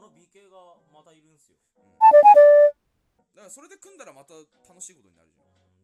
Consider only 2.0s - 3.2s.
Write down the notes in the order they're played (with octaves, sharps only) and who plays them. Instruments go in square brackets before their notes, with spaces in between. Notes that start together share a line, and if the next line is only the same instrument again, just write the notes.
[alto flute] A5
D5
G#5
D5